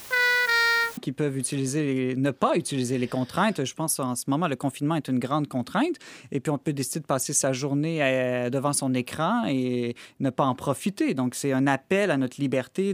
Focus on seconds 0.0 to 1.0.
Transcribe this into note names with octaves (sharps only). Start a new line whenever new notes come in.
B4
A#4